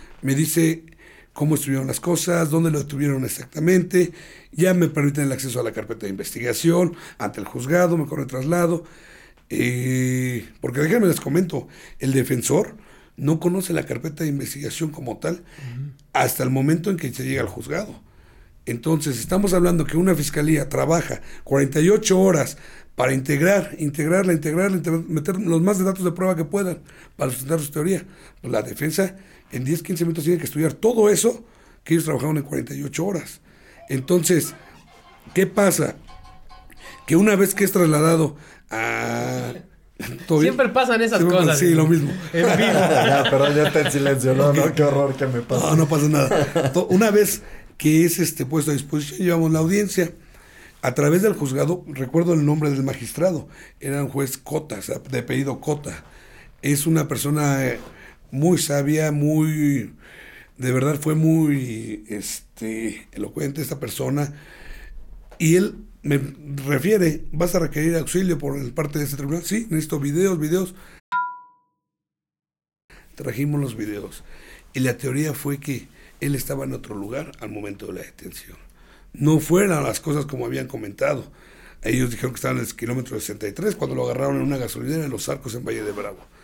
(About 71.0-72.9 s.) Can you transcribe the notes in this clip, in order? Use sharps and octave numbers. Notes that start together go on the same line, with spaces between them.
B5 F6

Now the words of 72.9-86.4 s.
Trajimos los videos. Y la teoría fue que él estaba en otro lugar al momento de la detención. No fueran las cosas como habían comentado ellos dijeron que estaban en el kilómetro 63 cuando lo agarraron en una gasolinera en Los Arcos en Valle de Bravo.